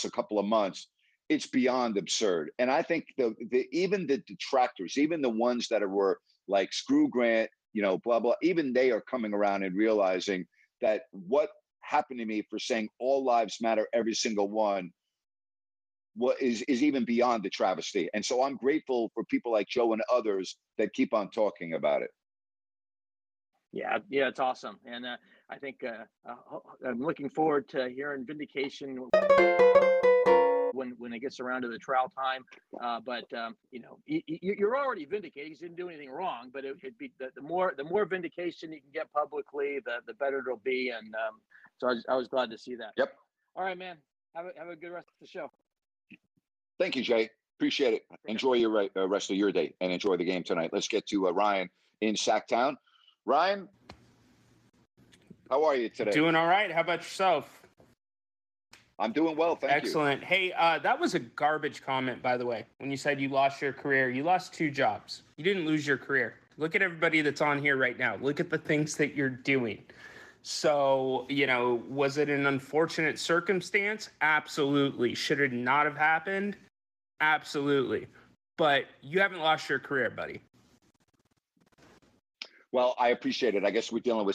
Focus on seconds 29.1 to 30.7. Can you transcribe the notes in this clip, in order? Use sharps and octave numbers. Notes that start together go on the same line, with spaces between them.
D#5
D5
C#5
F4 A4 C5
B4
C#5
C5
B4
C#4 F4 A#4 B4